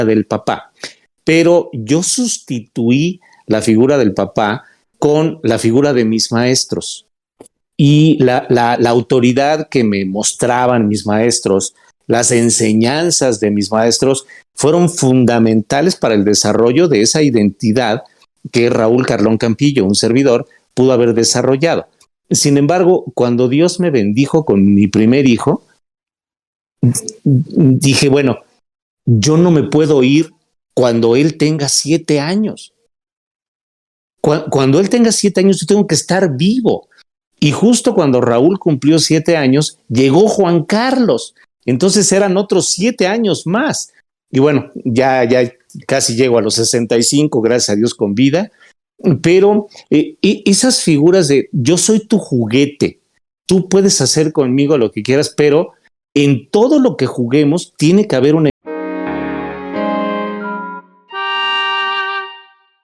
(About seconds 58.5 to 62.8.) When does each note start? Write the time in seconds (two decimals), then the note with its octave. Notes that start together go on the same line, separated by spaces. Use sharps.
58.67 F#3 C#4 D#4 G#4 A#4
59.06 D2
59.74 G#3 D#4 C5 D5 D#5 G#5
60.40 B5 F6
61.14 G4 A#5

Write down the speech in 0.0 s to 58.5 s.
del papá, pero yo sustituí la figura del papá con la figura de mis maestros. Y la, la, la autoridad que me mostraban mis maestros, las enseñanzas de mis maestros, fueron fundamentales para el desarrollo de esa identidad que Raúl Carlón Campillo, un servidor, pudo haber desarrollado. Sin embargo, cuando Dios me bendijo con mi primer hijo, dije, bueno, yo no me puedo ir cuando él tenga siete años. Cuando, él tenga siete años, yo tengo que estar vivo. Y justo cuando Raúl cumplió siete años, llegó Juan Carlos. Entonces eran otros siete años más. Y bueno, ya, ya casi llego a los 65, gracias a Dios con vida. Pero eh, esas figuras de yo soy tu juguete, tú puedes hacer conmigo lo que quieras, pero en todo lo que juguemos tiene que haber una